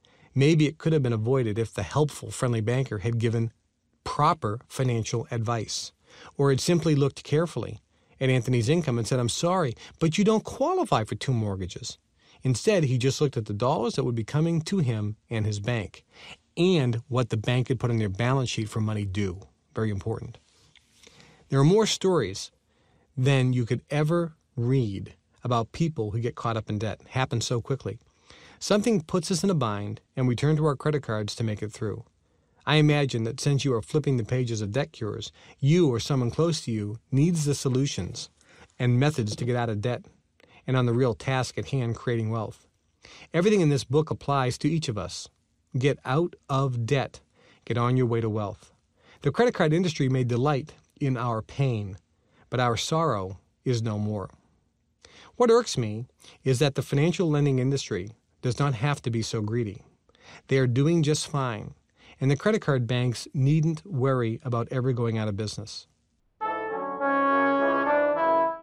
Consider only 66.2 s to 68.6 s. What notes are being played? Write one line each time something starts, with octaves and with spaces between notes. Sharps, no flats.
G#2 E3 A4
D2 D3 F#3 C#4
G#2 F#3 C#4
F#2 C#3 F#3
C#2 C#3 E3
G#2 E3 D4
F#2 C#3 E3 E4